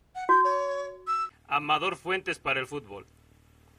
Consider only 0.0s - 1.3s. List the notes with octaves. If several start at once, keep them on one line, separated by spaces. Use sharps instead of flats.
F#5
F#4 G6
C#5
E6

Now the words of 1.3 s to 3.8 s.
Amador Fuentes para el fútbol?